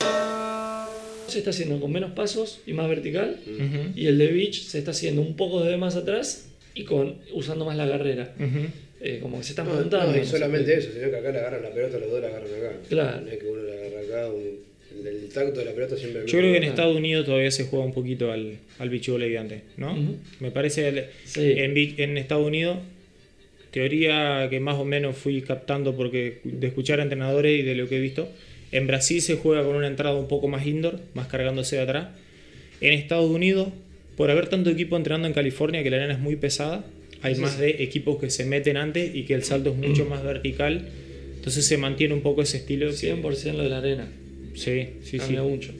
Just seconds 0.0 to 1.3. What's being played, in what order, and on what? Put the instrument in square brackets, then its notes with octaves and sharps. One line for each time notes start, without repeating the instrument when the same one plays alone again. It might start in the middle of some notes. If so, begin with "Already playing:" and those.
[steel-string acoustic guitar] A3 [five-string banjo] F#4 D#5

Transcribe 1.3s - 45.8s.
se está haciendo con menos pasos y más vertical. Y el de beach se está haciendo un poco de más atrás y con usando más la carrera. Eh, como que se están No, juntando. no, y solamente eso, sino que acá le agarran la pelota, los dos la agarran acá. Claro. No es que uno la agarra acá, un- el, el tacto de la pelota siempre es Yo creo que en. Estados Unidos todavía se juega un poquito al, al beach volley de antes, ¿no? Me parece el- Sí. en, Estados Unidos, teoría que más o menos fui captando porque de escuchar a entrenadores y de lo que he visto, en Brasil se juega con una entrada un poco más indoor, más cargándose de atrás. En Estados Unidos, por haber tanto equipo entrenando en California que la arena es muy pesada, hay Sí, más sí. de equipos que se meten antes y que el salto es mucho más vertical. Entonces se mantiene un poco ese estilo. que- 100% lo de la arena. Sí, sí, sí. Mucho.